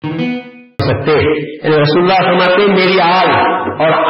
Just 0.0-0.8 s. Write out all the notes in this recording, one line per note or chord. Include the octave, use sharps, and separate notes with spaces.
D#3
E3
B3